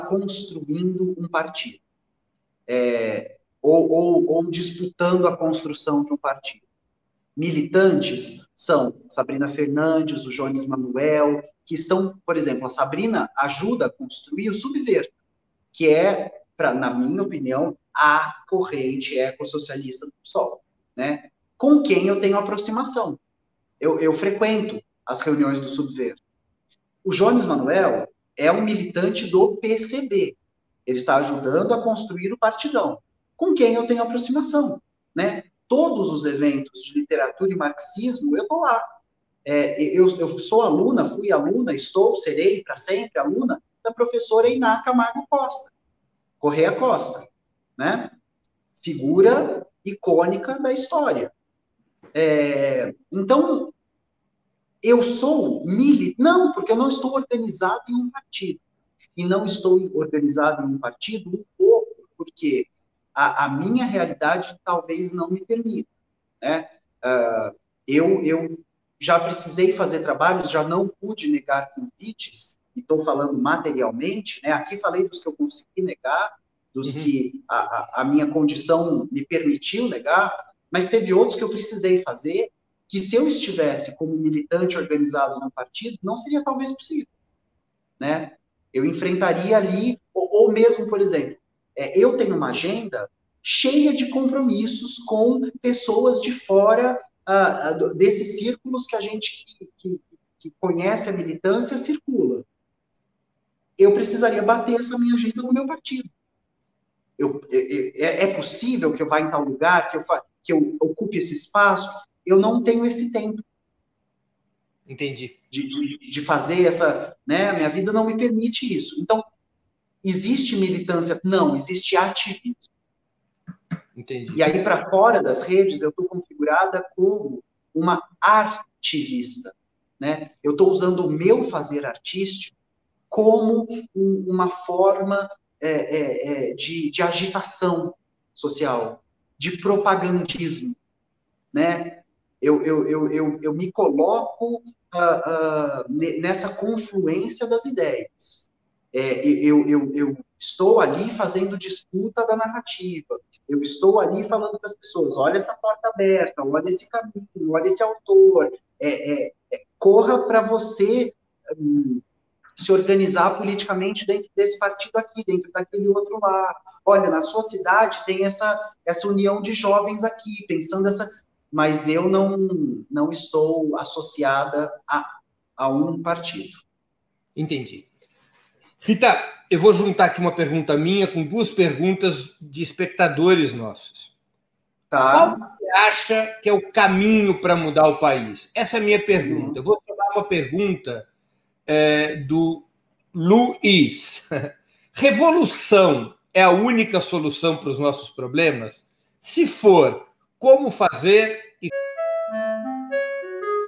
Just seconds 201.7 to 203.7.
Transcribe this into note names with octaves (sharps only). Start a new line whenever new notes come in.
C#5
E5
A3
C4
C#5
F#4
G#4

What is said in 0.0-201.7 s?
construindo um partido, é, ou, ou, ou disputando a construção de um partido. Militantes são Sabrina Fernandes, o Jones Manuel, que estão, por exemplo, a Sabrina ajuda a construir o Subverta, que é para, na minha opinião, a corrente ecossocialista do PSOL, né? Com quem eu tenho aproximação. Eu, eu frequento as reuniões do Subver. O Jones Manuel é um militante do PCB. Ele está ajudando a construir o partidão, com quem eu tenho aproximação, né? Todos os eventos de literatura e marxismo, eu estou lá. É, eu, eu sou aluna, fui aluna, estou, serei para sempre aluna da professora Iná Camargo Costa, Correia Costa, né? Figura icônica da história. É, então, eu sou militante. Não, porque eu não estou organizado em um partido. E não estou organizado em um partido um pouco, porque a, a minha realidade talvez não me permita. Né? Uh, eu, eu já precisei fazer trabalhos, já não pude negar convites, e estou falando materialmente, né? aqui falei dos que eu consegui negar, dos uhum. que a, a, minha condição me permitiu negar, mas teve outros que eu precisei fazer, que se eu estivesse como militante organizado no partido, não seria talvez possível, né? Eu enfrentaria ali, ou, ou mesmo, por exemplo, é, eu tenho uma agenda cheia de compromissos com pessoas de fora uh, desses círculos que a gente que, que, que conhece a militância circula. Eu precisaria bater essa minha agenda no meu partido. Eu, é, é, possível que eu vá em tal lugar, que eu, que eu ocupe esse espaço? eu não tenho esse tempo. Entendi. De, de, de fazer essa, né? Minha vida não me permite isso. Então, existe militância? Não, existe ativismo. Entendi. E aí, para fora das redes, eu estou configurada como uma artivista. Né? Eu estou usando o meu fazer artístico como um, uma forma é, é, é, de, de agitação social, de propagandismo. Né? eu, eu, eu, eu, eu me coloco uh, uh, nessa confluência das ideias. É, eu, eu, eu estou ali fazendo disputa da narrativa, eu estou ali falando para as pessoas: olha essa porta aberta, olha esse caminho, olha esse autor, é, é, é corra para você um, se organizar politicamente dentro desse partido aqui, dentro daquele outro lá. Olha, na sua cidade tem essa, essa união de jovens aqui, pensando essa mas eu não, não estou associada a, a um partido. Entendi. Rita, eu vou juntar aqui uma pergunta minha com duas perguntas de espectadores nossos. Tá. Qual você acha que é o caminho para mudar o país? Essa é a minha pergunta. Uhum. Eu vou chamar uma pergunta é, do Luiz. Revolução é a única solução para os nossos problemas? Se for, como fazer e